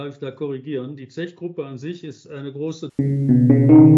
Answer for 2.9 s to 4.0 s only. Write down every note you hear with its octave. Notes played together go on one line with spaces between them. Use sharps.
C#3
B2
C#3
D#3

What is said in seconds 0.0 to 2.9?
darf ich da korrigieren. Die Zech-Gruppe an sich ist eine große